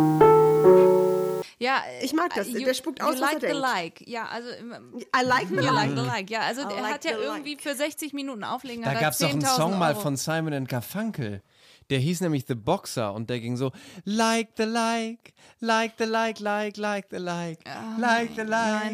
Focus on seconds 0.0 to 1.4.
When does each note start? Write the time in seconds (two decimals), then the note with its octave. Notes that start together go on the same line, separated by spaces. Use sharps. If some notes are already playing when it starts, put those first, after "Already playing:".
Already playing: D#3
0.21 A4
0.64 F#3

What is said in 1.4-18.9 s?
Ja, Ich mag das. you- Der spuckt you aus, was like er the denkt. like. Ja, also I like the you like like. the like. Ja, also I er like hat ja the like. irgendwie für 60 Minuten auflegen. Da gab es doch einen 10.000 Song mal Euro. von Simon Garfunkel. Der hieß nämlich The Boxer und der ging so Like the like, like the like, like, like the like, like the like.